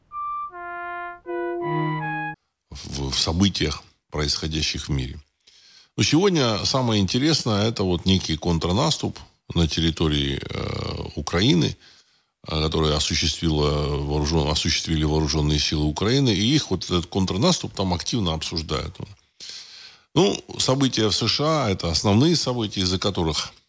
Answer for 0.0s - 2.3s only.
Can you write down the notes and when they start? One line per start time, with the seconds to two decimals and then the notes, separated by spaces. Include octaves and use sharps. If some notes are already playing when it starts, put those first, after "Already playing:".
0.13 D6
0.52 F4
1.27 F4 B4
1.63 D#3 B5
2.00 G#5